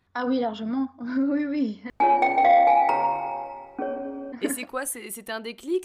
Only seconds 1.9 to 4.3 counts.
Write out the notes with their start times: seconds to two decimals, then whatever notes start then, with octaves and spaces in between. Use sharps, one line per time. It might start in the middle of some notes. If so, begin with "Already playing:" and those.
2.00 C#4 F4 G#4 C#5 G#5
2.22 G5
2.38 G5
2.45 F5
2.67 G#5
2.89 G4 C#5 A#5
3.79 C#4 G#4 C#5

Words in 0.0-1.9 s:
Ah oui, largement. oui, oui.